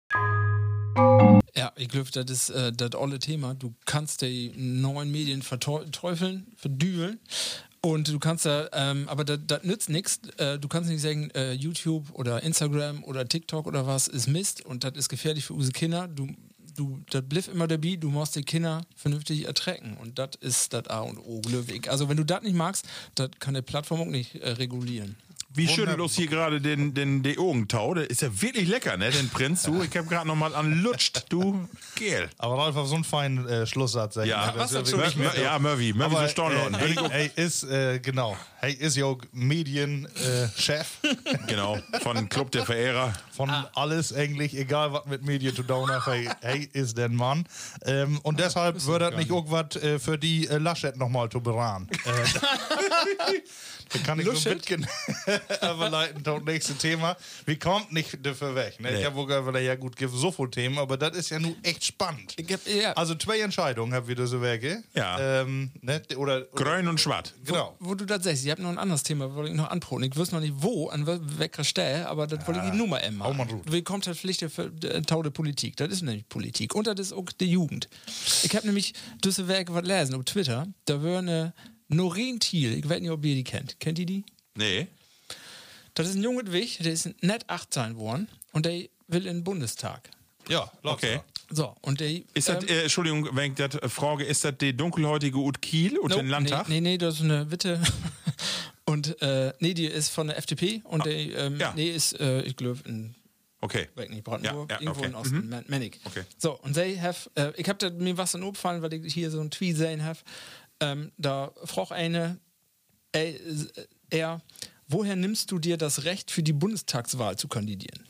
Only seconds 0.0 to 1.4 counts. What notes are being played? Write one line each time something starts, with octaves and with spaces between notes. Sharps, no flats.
G#2 D#6 G#6
A2 B3 C5 G#5 D6
F#3 G3 A3 A#3 D4